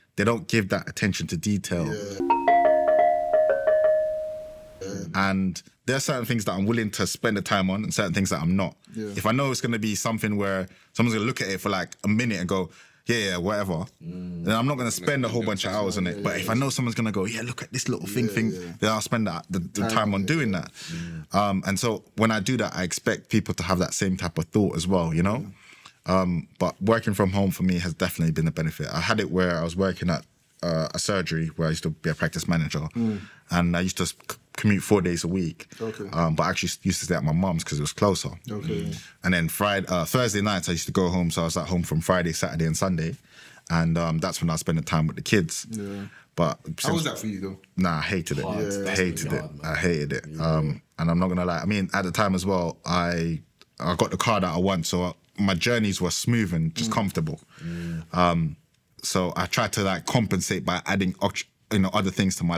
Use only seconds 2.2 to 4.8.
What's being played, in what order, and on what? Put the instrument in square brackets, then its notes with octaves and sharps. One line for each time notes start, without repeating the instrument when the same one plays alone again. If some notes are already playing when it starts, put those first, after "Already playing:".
Already playing: [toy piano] C#4 F4
A#5
F5
D#5
D#5
F5
D#5
C#5
D#5
D#5